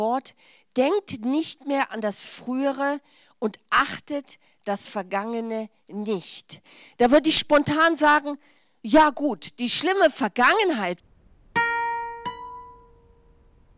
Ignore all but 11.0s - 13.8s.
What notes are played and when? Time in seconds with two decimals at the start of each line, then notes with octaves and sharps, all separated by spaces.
11.56 A#4
12.25 B5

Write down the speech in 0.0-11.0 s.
Wort, denkt nicht mehr an das Frühere und achtet das Vergangene nicht. Da würde ich spontan sagen, ja gut, die schlimme Vergangenheit